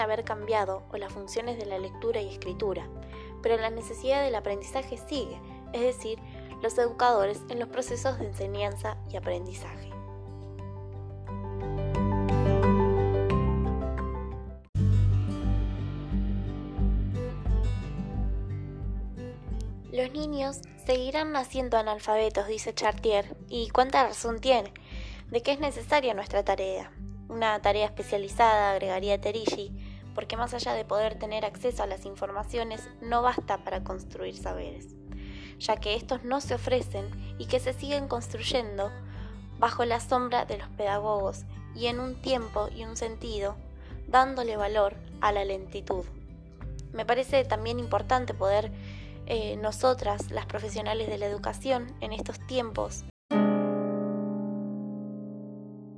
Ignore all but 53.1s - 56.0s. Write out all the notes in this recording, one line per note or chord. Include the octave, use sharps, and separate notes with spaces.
C3 G#3 D4